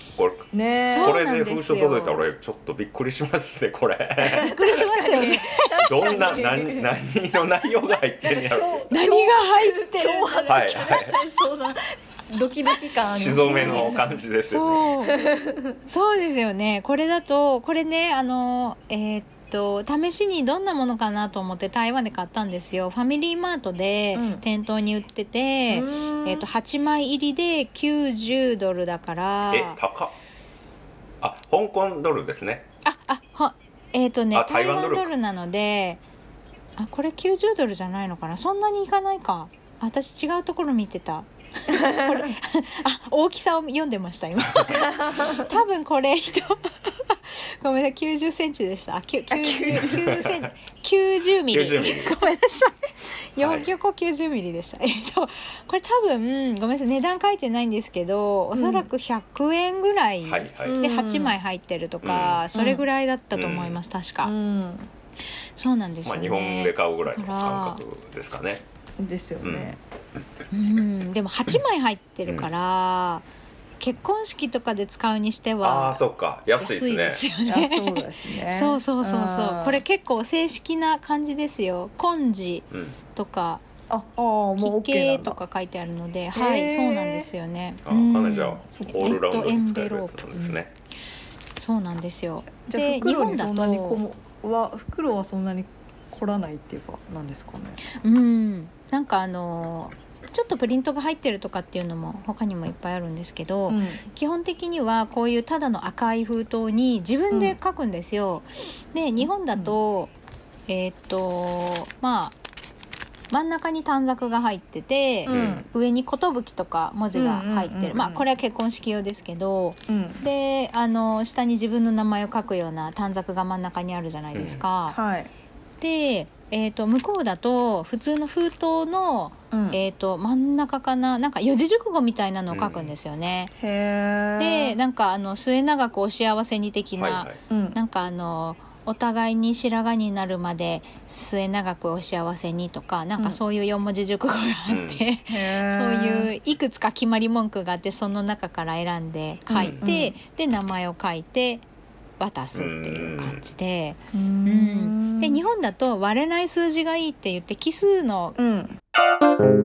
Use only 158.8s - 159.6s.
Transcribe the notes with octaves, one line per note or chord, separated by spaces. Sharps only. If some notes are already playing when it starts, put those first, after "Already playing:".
F4 D5 D#5 F5 F#5 A5
D4 F4 C5
G#2 C3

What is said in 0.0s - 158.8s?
これ。ねこれで封書届いたら俺ちょっとびっくりしますねこれ。びっくりしますよね。どんな何何の内容が入ってんやろ。何が入ってるは。い。はい。ドキドキ感あります血染めの感じですよね。そう。そうですよね。これだとこれねあのえーっと試しにどんなものかなと思って台湾で買ったんですよ。ファミリーマートでうん。店頭に売ってて、えうん。ーっと8枚入りで90ドルだから。え高っ。あ香港ドルですね。ああはえーっとねあ台台湾湾ドルなので あこれ90ドルじゃないのかな。そんなにいかないか。あ私違うところ見てたあ大きさを読んでました今。多分これ人 ごめんなさい90センチでした。あきゅ90セン チ。90ミリ。90ミリ。ごめんなさい。はい 4横90ミリでした、えっと これ多分ごめんなさい値段書いてないんですけどおそらく100円ぐらいで8枚入ってるとか、うん。それぐらいだったと思います、確か、うん。そうなんですよね、まあ日本で買うぐらいの感覚ですかね。ですよね うんでも8枚入ってるから、結婚式とかで使うにしてああはーそっか。安いですね。安いですよね。あそうですね。そうそうそうそう。あーこれ結構正式な感じですよ「根治うん」とかああー も「う奇 OK な形」んだ。とか書いてあるのではいそうなんですよね。あうんかなりじゃあそうオールラウンドに使えるやつレッドエンベロープ。なんですねそうなんですよ。じゃあで袋にそんなに日本だこもは袋はそんなに凝らないっていうかなんですかね。うん。なんかあのちょっとプリントが入ってるとかっていうのも他にもいっぱいあるんですけど、うん。基本的にはこういうただの赤い封筒に自分で書くんですよ。で日本だと、えーっとまあ真ん中に短冊が入ってて、うん。上に寿とか文字が入ってる、うんうんうんうんまあこれは結婚式用ですけどうん。であの下に自分の名前を書くような短冊が真ん中にあるじゃないですか。はい。で、えー、と向こうだと普通の封筒の、うん。えー、と真ん中かななんか四字熟語みたいなのを書くんですよね。へえでなんかあの末永くお幸せに的な、はいはい。うん。なんかあのお互いに白髪になるまで末永くお幸せにとかなんかそういう四文字熟語があって、そういういくつか決まり文句があってその中から選んで書いて、で名前を書いて渡すっていう感じで、ううん。で日本だと割れない数字がいいって言って奇数のうん。